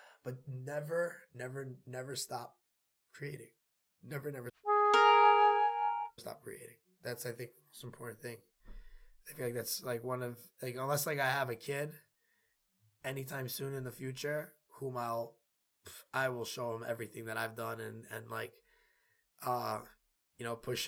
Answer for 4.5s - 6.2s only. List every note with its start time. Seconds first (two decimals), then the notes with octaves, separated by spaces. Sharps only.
4.66 G#4 G#5
4.94 A#4